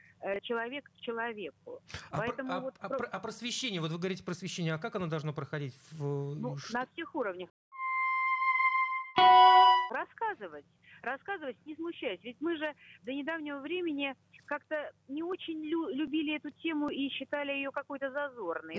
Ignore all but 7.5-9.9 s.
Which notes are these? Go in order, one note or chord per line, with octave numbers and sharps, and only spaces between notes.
C6
F#4 B5